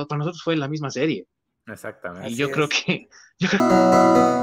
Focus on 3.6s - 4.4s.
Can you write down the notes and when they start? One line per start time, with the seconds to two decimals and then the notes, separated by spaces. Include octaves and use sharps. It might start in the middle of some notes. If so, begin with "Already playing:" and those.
Already playing: B2 E4
3.70 F#3
3.92 B2 E4
4.15 B3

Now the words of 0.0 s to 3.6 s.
2. Para nosotros fue la misma serie. Exactamente. Y yo creo que, yo creo